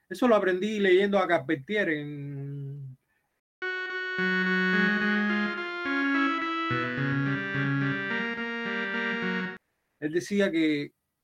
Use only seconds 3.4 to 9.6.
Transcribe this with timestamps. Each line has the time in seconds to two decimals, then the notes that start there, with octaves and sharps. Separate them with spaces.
3.62 F#4
3.90 F#4
4.18 F#3
4.46 F#4
4.73 G#3
5.01 G#3
5.29 F4
5.57 F4
5.85 C#4
6.14 E4
6.42 E4
6.70 B2
6.97 C#3
7.26 G3
7.54 C#3
7.81 G3
8.10 A#3
8.38 A#3
8.65 G3
8.94 A#3
9.22 F#3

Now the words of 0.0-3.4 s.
Eso lo aprendí leyendo a Carpentier. En,